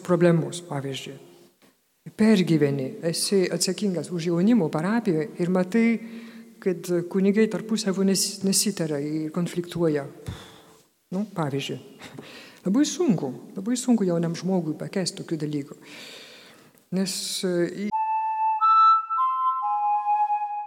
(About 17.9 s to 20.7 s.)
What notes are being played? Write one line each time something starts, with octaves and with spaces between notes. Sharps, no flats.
A5
E6
C6
G#5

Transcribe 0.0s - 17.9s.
problemos, pavyzdžiui. Pergyveni, esi atsakingas už jaunimo parapijoje ir matai, kad kunigai tarpusavio nesitara ir konfliktuoja. Nu, pavyzdžiui, labai sunku, labai sunku jaunam žmogui pakesti tokių dalykų. Nes